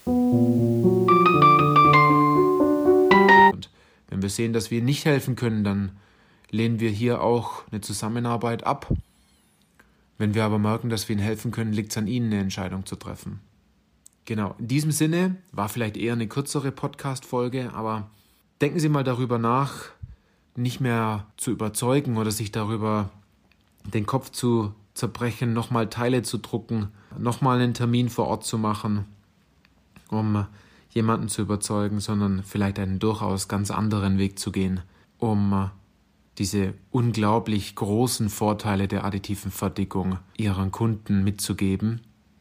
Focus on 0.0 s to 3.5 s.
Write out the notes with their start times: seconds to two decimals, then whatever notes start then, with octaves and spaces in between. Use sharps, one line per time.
0.07 B3
0.32 A#2
0.58 A#2
0.83 F#3
1.08 F3 D6
1.26 D#6
1.34 D3
1.42 D6
1.59 D3 D#6
1.76 D6
1.85 D3
1.93 C6
2.09 D4
2.35 F#4
2.60 D4
2.85 F#4
3.11 G3 B5
3.29 A#5
3.36 G4